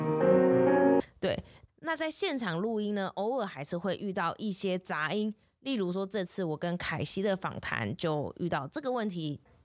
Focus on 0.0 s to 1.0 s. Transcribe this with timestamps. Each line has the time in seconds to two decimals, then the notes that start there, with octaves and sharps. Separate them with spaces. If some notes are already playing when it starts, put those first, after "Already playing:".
Already playing: C3 D#3 A#3
0.20 F#3 C4
0.51 C3
0.67 C#4
0.81 A#3